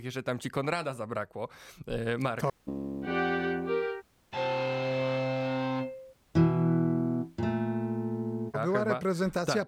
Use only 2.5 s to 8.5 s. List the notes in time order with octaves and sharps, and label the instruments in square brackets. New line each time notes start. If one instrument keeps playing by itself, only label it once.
[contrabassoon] C#2
[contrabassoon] F2 [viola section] G4 D5 F#5
[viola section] G4 A#4
[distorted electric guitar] C3 A5 [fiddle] C5
[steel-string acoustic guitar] B2 E3
A#2 A3